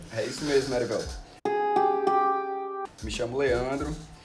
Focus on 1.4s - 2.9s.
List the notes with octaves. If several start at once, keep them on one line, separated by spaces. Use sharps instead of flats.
G#4
G4
G4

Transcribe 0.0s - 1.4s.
É isso mesmo, Erivelto.